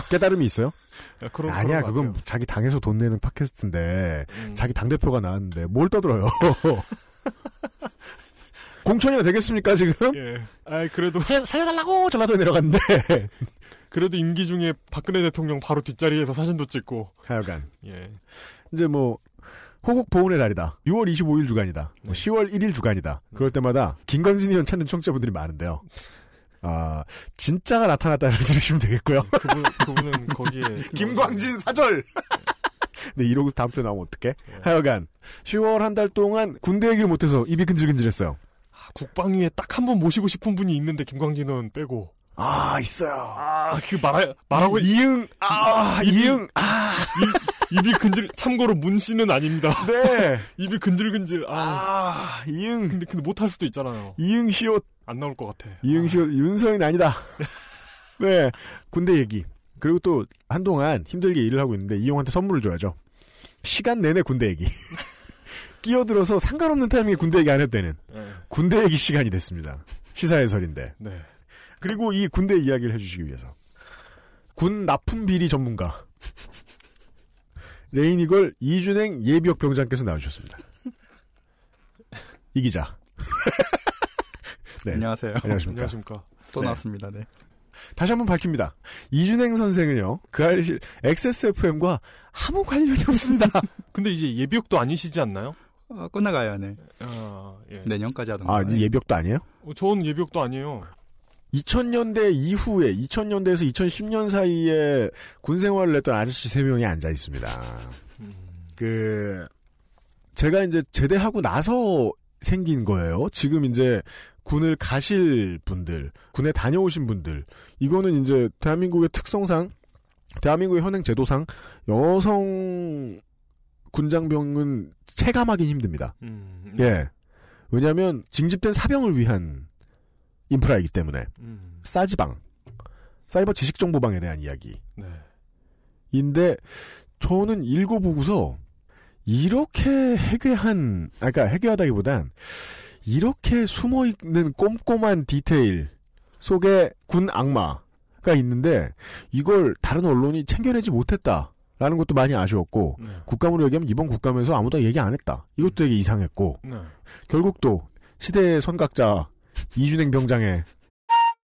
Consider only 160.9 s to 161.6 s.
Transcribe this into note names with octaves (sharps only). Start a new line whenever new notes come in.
A#5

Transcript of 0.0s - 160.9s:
깨달음이 있어요? 아, 그런, 아니야, 그런 것 그건 같아요. 자기 당에서 돈 내는 팟캐스트인데, 음. 자기 당대표가 나왔는데, 뭘 떠들어요? 공천이나 되겠습니까, 지금? 예. 아 그래도, 살려달라고 전화도 내려갔는데. 그래도 임기 중에 박근혜 대통령 바로 뒷자리에서 사진도 찍고. 하여간. 예. 이제 뭐, 호국 보훈의 달이다. 6월 25일 주간이다. 뭐 10월 1일 주간이다. 그럴 때마다 김광진 의원 찾는 청취자분들이 많은데요. 아, 진짜가 나타났다를 들으시면 되겠고요. 그분, 그분은 거기에. 김광진 사절! 네, 이러고 다음 주에 나오면 어떡해? 하여간, 10월 한 달 동안 군대 얘기를 못해서 입이 근질근질했어요. 아, 국방위에 딱한번 모시고 싶은 분이 있는데 김광진 의원 빼고. 아, 있어요. 아, 그 말하, 말하고. 이응, 아, 이응, 아, 입, 입이 근질, 참고로 문 씨는 아닙니다. 네. 입이 근질근질. 아, 아, 이응, 근데, 근데 못할 수도 있잖아요. 이응 시옷, 안 나올 것 같아. 이응 시옷, 윤서인 아니다. 네. 군대 얘기. 그리고 또, 한동안 힘들게 일을 하고 있는데, 이용한테 선물을 줘야죠. 시간 내내 군대 얘기. 끼어들어서 상관없는 타이밍에 군대 얘기 안 해도 되는 네. 군대 얘기 시간이 됐습니다. 시사 해설인데. 네. 그리고 이 군대 이야기를 해주시기 위해서 군 납품 비리 전문가 레이니걸 이준행 예비역 병장께서 나와주셨습니다. 이 기자. 네. 안녕하세요. 안녕하십니까. 안녕하십니까. 또 네. 나왔습니다. 네. 다시 한번 밝힙니다. 이준행 선생은요, 그 알실 XSFM과 아무 관련이 없습니다. 근데 이제 예비역도 아니시지 않나요? 어, 끝나가요, 네. 아, 예. 내년까지 하던가. 아, 이제 예비역도 아니에요? 어, 저는 예비역도 아니에요. 2000년대 이후에 2000년대에서 2010년 사이에 군 생활을 했던 아저씨 세 명이 앉아 있습니다. 그 제가 이제 제대하고 나서 생긴 거예요. 지금 이제 군을 가실 분들, 군에 다녀오신 분들, 이거는 이제 대한민국의 특성상, 대한민국의 현행 제도상 여성 군장병은 체감하기 힘듭니다. 음, 예. 왜냐하면 징집된 사병을 위한 인프라이기 때문에 음, 싸지방, 사이버 지식 정보방에 대한 이야기. 네. 인데 저는 읽어보고서 이렇게 해괴한, 아까 그러니까 해괴하다기보단 이렇게 숨어 있는 꼼꼼한 디테일 속에 군 악마가 있는데 이걸 다른 언론이 챙겨내지 못했다 라는 것도 많이 아쉬웠고 네. 국감으로 얘기하면 이번 국감에서 아무도 얘기 안 했다. 이것도 되게 이상했고 네. 결국 또 시대의 선각자 이준행 병장의